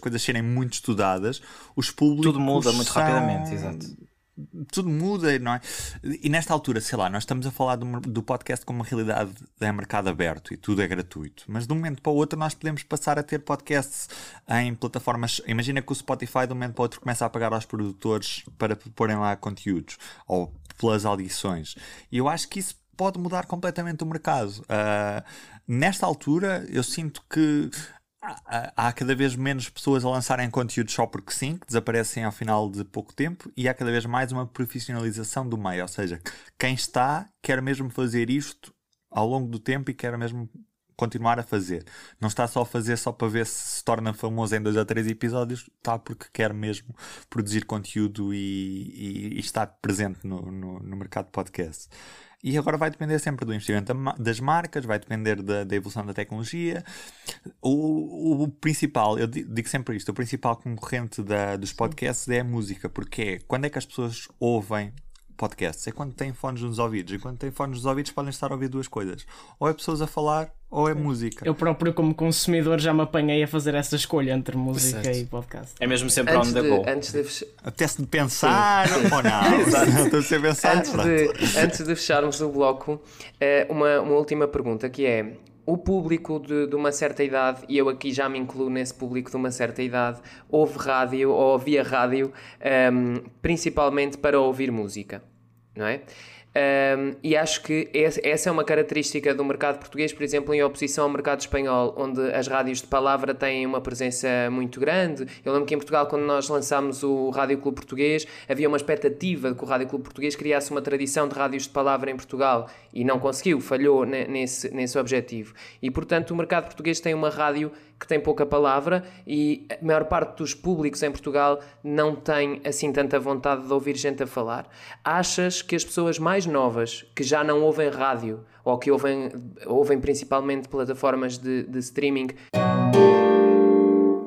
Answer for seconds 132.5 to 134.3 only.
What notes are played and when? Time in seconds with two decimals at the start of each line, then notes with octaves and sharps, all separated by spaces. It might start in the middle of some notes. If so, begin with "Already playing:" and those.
132.54 B2 F#3 D#5
132.93 G3 A3 D4 F4 G4 A#4